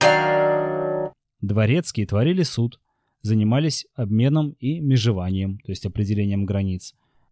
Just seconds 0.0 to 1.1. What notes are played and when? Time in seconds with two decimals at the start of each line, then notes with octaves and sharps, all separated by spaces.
0.01 D#3 F#3 D4 F5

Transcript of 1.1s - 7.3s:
Дворецкие творили суд, занимались обменом и межеванием, то есть определением границ.